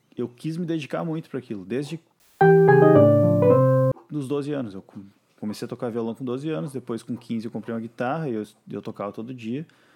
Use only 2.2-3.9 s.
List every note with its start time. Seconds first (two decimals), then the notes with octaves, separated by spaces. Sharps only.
2.41 E3 G4 G5
2.68 C#3 G#4 G#5
2.82 D#4 D#5
2.95 A2 D4 D5
3.23 F3
3.42 B4
3.50 C3 C4 C5